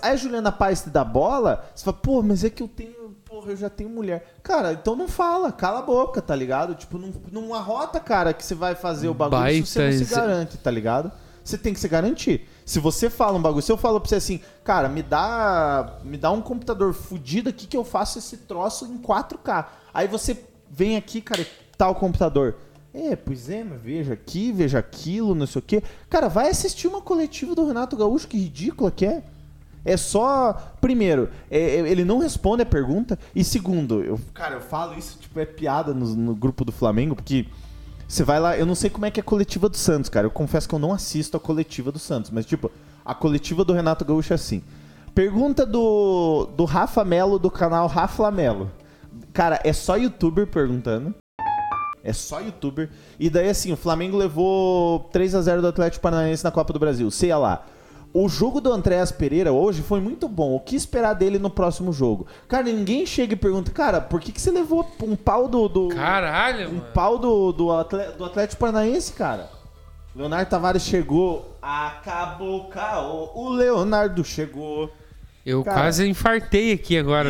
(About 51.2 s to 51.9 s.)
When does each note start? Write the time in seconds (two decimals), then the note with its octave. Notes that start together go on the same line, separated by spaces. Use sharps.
51.39 A5
51.46 G#5
51.58 G#5
51.72 D6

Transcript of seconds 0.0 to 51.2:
Aí a Juliana Paz te dá bola, você fala, pô, mas é que eu tenho, porra, eu já tenho mulher. Cara, então não fala, cala a boca, tá ligado? Tipo, não, não arrota, cara, que você vai fazer o bagulho se você não Baita se garante, tá ligado? Você tem que se garantir. Se você fala um bagulho, se eu falo pra você assim, cara, me dá, me dá um computador fudido aqui que eu faço esse troço em 4K. Aí você vem aqui, cara, e tá o computador. É, pois é, mas veja aqui, veja aquilo, não sei o quê. Cara, vai assistir uma coletiva do Renato Gaúcho, que ridícula que é. É só. Primeiro, é- é- ele não responde a pergunta. E segundo, eu, cara, eu falo isso, tipo, é piada no, no grupo do Flamengo, porque você vai lá. Eu não sei como é que é a coletiva do Santos, cara. Eu confesso que eu não assisto a coletiva do Santos, mas, tipo, a coletiva do Renato Gaúcho é assim. Pergunta do, do Rafa Melo, do canal Rafa Melo. Cara, é só youtuber perguntando.